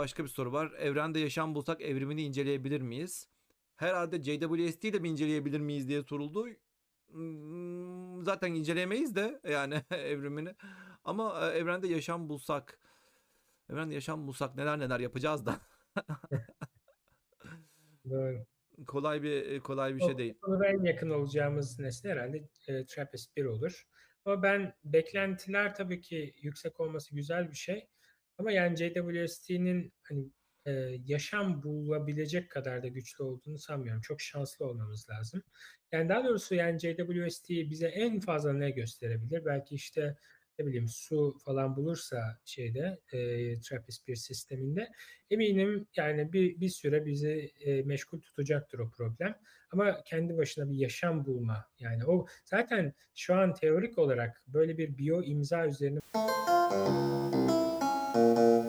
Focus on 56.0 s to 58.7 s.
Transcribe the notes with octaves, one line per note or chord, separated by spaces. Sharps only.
A3
C5
F4
G2
C#2
C2
E4
C#4
A#2
A#2